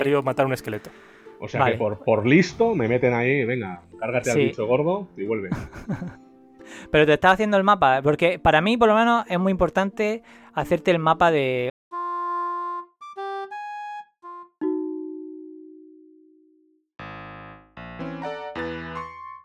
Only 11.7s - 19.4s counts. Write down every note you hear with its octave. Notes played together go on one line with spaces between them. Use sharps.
F4
D6
G4
G#5
F4
D#4 F#4
G#1
A#1
E3 C4 C#4
A4 D5 F#5 A#5
E2 E3 B4 A6
C6 C#6